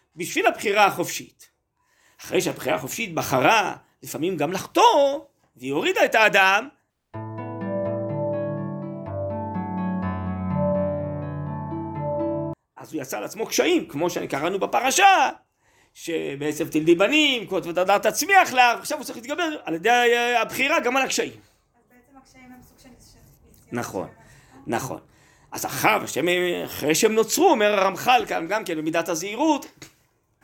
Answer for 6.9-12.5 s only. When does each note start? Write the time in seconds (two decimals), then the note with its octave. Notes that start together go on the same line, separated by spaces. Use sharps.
7.14 A2
7.38 B3
7.61 G3
7.85 A2
8.09 D3
8.33 C#4
8.57 G3
8.82 E4
9.06 G2
9.30 A3
9.54 F#3
9.77 C#4
10.02 F#2
10.26 F#3
10.50 D3
10.74 F#2
10.98 B2
11.22 C#4
11.46 A3
11.71 E4
11.95 D3
12.19 E4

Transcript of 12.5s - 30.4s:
אז הוא יצא על עצמו קשיים, כמו שקראנו בפרשה, שבעצם תלדי בנים, כות ותדעת תצמיח לה, עכשיו הוא צריך להתגבר על ידי הבחירה גם על הקשיים. אז בעצם הקשיים הם סוג של. נכון, נכון. אז אחר, שהם, אחרי שהם נוצרו, אומר הרמח"ל כאן גם כן במידת הזהירות,